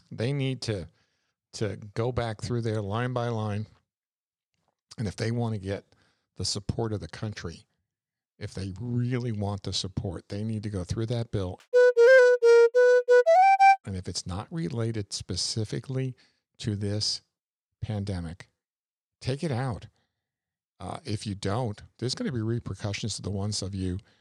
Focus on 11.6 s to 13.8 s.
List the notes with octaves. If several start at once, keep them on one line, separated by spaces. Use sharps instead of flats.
B4
A#4
C5
B4
A#4
B4
B4
E5
F#5
G5
G5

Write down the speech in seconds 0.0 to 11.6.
They need to to go back through there line by line. And if they want to get the support of the country, if they really want the support, they need to go through that bill.